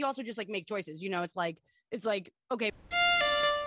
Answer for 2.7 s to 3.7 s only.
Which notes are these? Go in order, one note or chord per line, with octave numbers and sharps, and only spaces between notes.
F5
D5